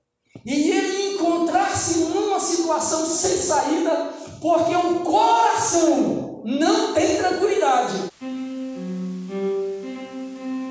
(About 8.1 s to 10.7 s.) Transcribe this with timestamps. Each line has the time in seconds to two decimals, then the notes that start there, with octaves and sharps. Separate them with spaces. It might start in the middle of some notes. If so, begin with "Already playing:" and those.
8.21 C4
8.75 F#3
9.29 G3
9.83 C4
10.36 C4